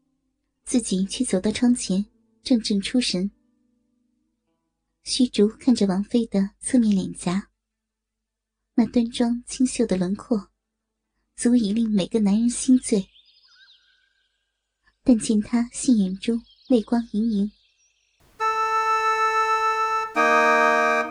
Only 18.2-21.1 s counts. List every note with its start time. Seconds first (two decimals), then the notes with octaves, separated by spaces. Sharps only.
18.40 A4 E6
20.16 A#3 D#4 G5 D#6